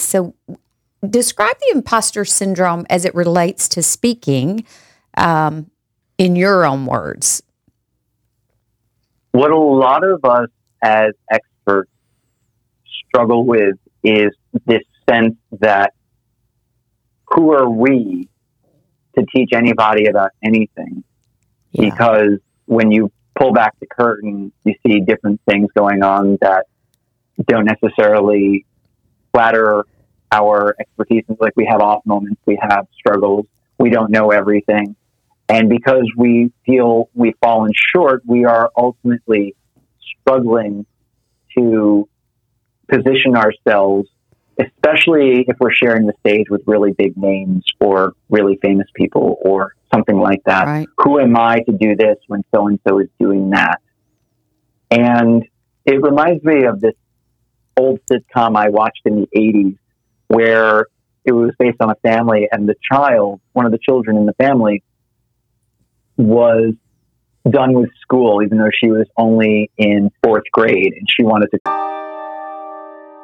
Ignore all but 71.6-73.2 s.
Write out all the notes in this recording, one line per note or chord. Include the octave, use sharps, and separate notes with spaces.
D#4 G4 D5 A5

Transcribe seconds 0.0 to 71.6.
So, describe the imposter syndrome as it relates to speaking um, in your own words. What a lot of us as experts struggle with is this sense that who are we to teach anybody about anything? Yeah. Because when you pull back the curtain, you see different things going on that don't necessarily flatter our expertise. Is like we have off moments, we have struggles, we don't know everything. And because we feel we've fallen short, we are ultimately struggling to position ourselves, especially if we're sharing the stage with really big names or really famous people or something like that. Right. Who am I to do this when so and so is doing that? And it reminds me of this old sitcom I watched in the 80s where it was based on a family and the child, one of the children in the family, was done with school, even though she was only in fourth grade and she wanted to